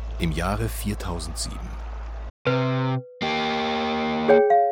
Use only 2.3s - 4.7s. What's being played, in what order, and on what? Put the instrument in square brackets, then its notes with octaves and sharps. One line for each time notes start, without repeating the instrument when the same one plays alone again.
[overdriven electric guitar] C3 [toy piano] B4
[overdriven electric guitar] A#3 G4
[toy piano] G#4 C#5 G5
F5